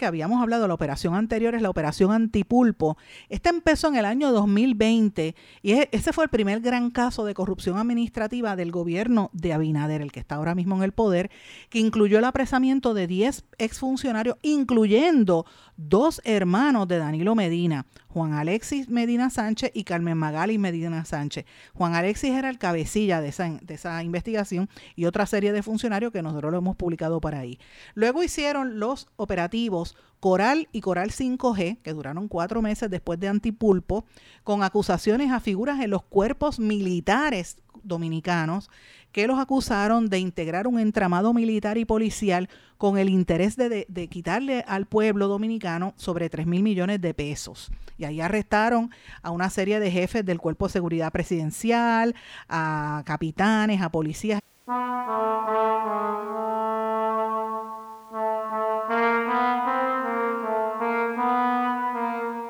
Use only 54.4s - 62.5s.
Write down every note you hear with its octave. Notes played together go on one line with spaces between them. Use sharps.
B3
A3
A3
G#3
A3
A3
A3
A#3
B3
C4
A#3
A3
A#3
B3
A#3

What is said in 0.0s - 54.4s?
Que habíamos hablado, la operación anterior es la operación antipulpo. Esta empezó en el año 2020 y ese fue el primer gran caso de corrupción administrativa del gobierno de Abinader, el que está ahora mismo en el poder, que incluyó el apresamiento de 10 exfuncionarios, incluyendo dos hermanos de Danilo Medina, Juan Alexis Medina Sánchez y Carmen Magali Medina Sánchez. Juan Alexis era el cabecilla de esa, de esa investigación y otra serie de funcionarios que nosotros lo hemos publicado por ahí. Luego hicieron los operativos Coral y Coral 5G, que duraron cuatro meses después de Antipulpo, con acusaciones a figuras en los cuerpos militares dominicanos que los acusaron de integrar un entramado militar y policial con el interés de, quitarle al pueblo dominicano sobre 3 mil millones de pesos. Y ahí arrestaron a una serie de jefes del Cuerpo de Seguridad Presidencial, a capitanes, a policías,